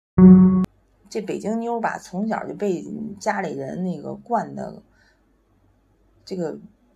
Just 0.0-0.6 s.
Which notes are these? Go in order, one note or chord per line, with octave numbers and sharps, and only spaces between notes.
F#3